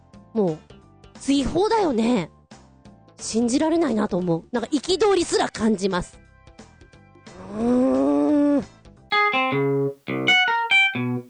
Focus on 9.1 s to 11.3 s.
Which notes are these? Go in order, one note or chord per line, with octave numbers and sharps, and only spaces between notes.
G#4
C4
C#3
C2
F#5
A#4
G5
B2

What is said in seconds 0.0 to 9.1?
もう、追放だよね。信じられないなと思う。なんか憤りすら感じます。うーん。